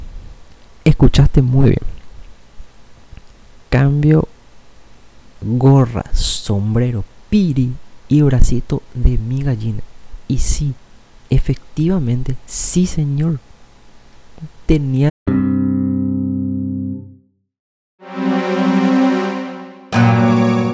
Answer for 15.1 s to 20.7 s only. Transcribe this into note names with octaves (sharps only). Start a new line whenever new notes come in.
G2 C3
F#3 G3 C4
G2 A#2 F#3 C#5 D6